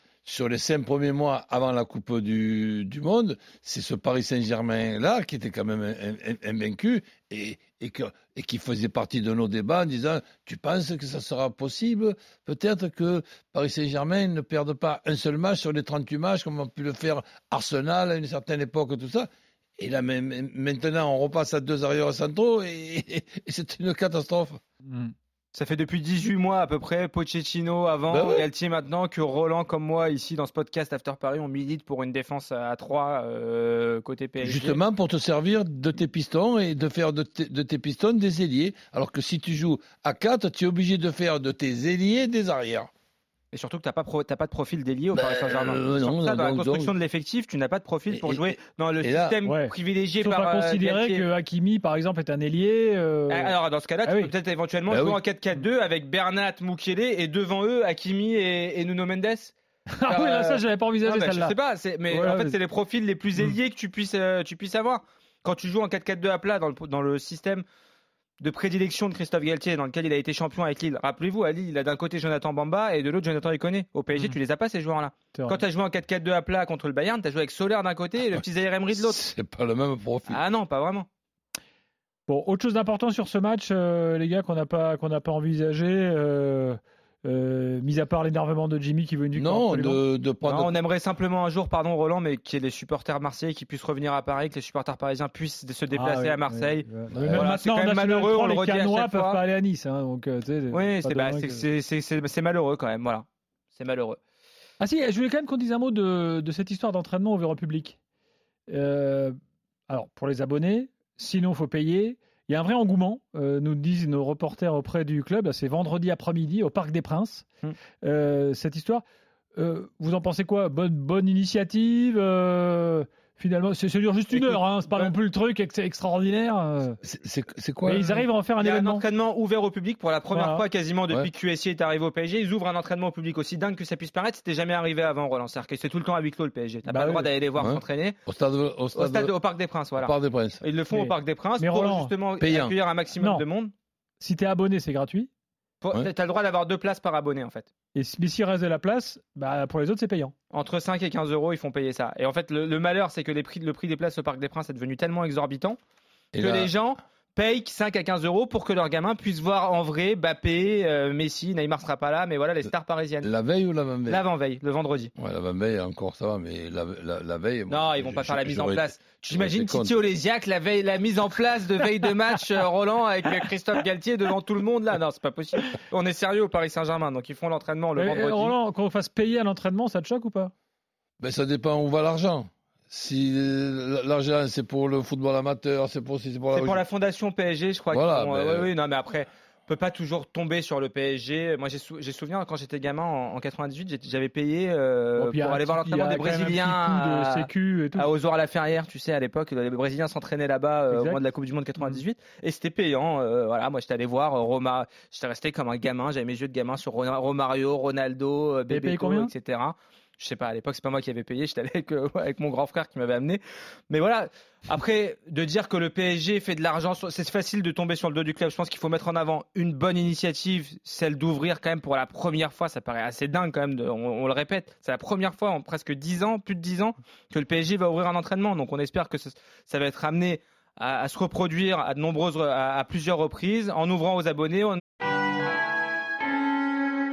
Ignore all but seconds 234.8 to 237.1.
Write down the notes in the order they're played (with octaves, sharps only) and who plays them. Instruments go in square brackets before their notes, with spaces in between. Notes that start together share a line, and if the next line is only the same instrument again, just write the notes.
[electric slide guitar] D3 G3 G4 [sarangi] B4
[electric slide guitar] A3 E4 [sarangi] G#5
[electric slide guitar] C4 A4 [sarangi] C#4